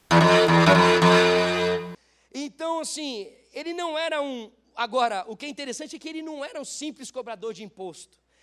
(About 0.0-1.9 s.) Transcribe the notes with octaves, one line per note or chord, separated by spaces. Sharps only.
E2
F2
E2
F#2
F2
F2